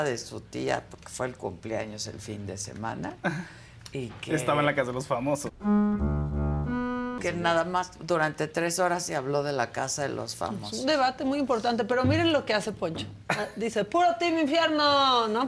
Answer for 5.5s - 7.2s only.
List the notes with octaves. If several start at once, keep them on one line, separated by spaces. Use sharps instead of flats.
G#3
D2
D2
B3